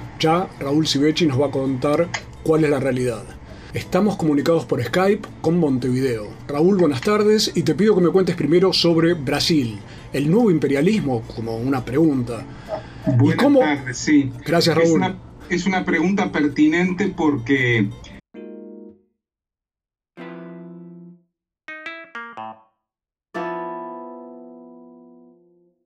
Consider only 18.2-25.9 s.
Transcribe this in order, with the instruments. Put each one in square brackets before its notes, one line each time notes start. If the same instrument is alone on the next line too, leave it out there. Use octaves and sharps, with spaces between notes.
[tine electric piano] G#3 A#3 D#4 F4 F#4 A#4
[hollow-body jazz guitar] F3 C4 E4 B4
[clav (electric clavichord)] D#4
E4
A#3
A2
[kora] F3 B3 E4 D5